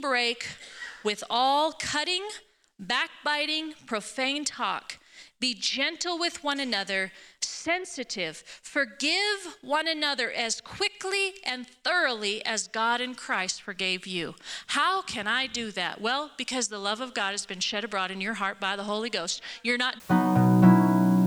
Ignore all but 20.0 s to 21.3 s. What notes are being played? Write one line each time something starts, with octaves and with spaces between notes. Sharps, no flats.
F#3 B3 D#4
B2
F#3 C#4 E4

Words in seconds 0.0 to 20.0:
break with all cutting, backbiting, profane talk. Be gentle with one another, sensitive. Forgive one another as quickly and thoroughly as God in Christ forgave you. How can I do that? Well, because the love of God has been shed abroad in your heart by the Holy Ghost. You're not